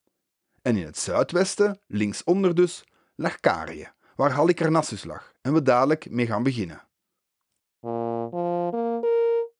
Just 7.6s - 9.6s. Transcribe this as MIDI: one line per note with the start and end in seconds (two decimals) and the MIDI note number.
7.84 8.24 46
8.33 8.68 53
8.73 8.97 58
9.03 9.41 70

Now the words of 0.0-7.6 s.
En in het zuidwesten, linksonder dus, lag Carië, waar Halicarnassus lag en we dadelijk mee gaan beginnen.